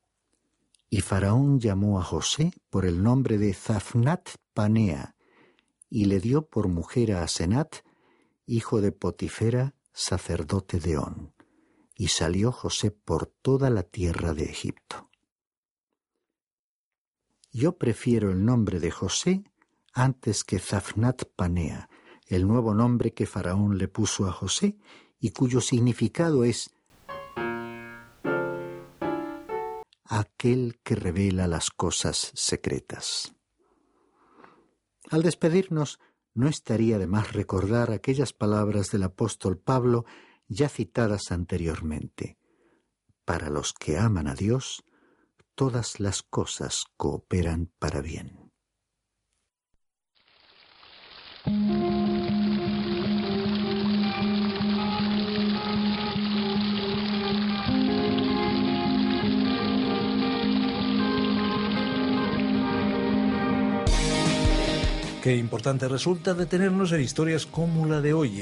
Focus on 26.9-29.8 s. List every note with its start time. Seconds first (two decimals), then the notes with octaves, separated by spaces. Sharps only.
27.09 C#5 C6
27.37 A#2
28.24 C#3 F3 C4 A4 D5 F6
29.02 D4 E4 F4 G#5
29.49 F#4 A4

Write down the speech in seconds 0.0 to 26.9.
Y Faraón llamó a José por el nombre de Zafnat Panea, y le dio por mujer a Asenat, hijo de Potifera, sacerdote de On. Y salió José por toda la tierra de Egipto. Yo prefiero el nombre de José antes que Zafnat Panea, el nuevo nombre que Faraón le puso a José y cuyo significado es